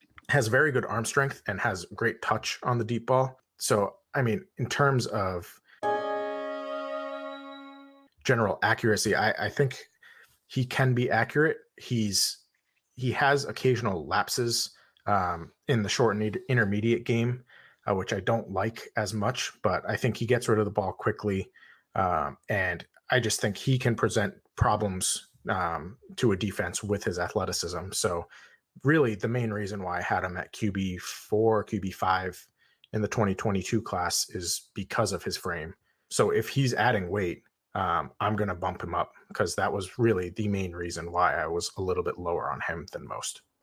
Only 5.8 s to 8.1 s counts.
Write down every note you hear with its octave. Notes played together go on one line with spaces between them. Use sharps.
C#4 G#4 D5 D#5 G#5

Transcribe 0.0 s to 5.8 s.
has very good arm strength and has great touch on the deep ball. So, I mean, in terms of